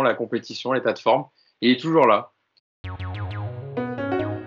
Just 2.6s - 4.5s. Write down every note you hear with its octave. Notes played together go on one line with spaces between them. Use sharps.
F#2
F#2
G#2
F#2
G#2
B2
C#3
B2 B3
G#2 C#4
F#4
G#2 D#4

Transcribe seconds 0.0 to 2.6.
la compétition, l'état de forme, il est toujours là